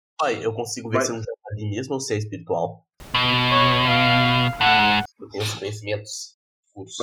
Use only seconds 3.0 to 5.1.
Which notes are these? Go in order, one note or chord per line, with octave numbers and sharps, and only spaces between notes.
B2
C#5
F5
A2 F#5
G#2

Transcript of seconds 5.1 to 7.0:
Eu tenho esses conhecimentos. Curso.